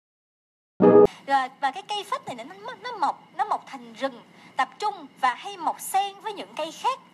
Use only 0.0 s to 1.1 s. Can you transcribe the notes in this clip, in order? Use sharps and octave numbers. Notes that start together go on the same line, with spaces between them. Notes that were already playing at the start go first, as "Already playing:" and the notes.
F#3 B3 D#4 G#4 B4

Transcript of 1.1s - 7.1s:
Rồi, và cái cây phách này nó nó mọc nó mọc thành rừng, tập trung và hay mọc xen với những cây khác,